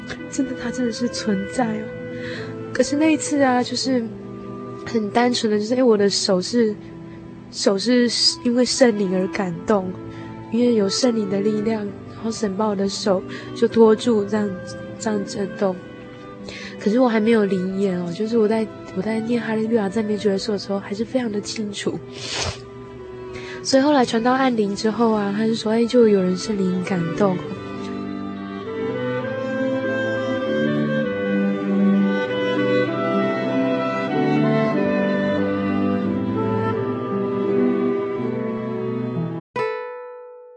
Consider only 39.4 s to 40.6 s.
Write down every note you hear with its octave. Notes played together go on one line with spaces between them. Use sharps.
A4 B4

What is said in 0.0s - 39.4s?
真的他真的是存在哦。可是那一次啊，就是很单纯的，就是哎，我的手是手是因为圣灵而感动，因为有圣灵的力量，然后神把我的手就托住，这样这样震动。可是我还没有灵验哦，就是我在我在念哈利路亚赞美主的时候，还是非常的清楚。所以后来传到暗灵之后啊，他就说：“哎，就有人是灵感动。”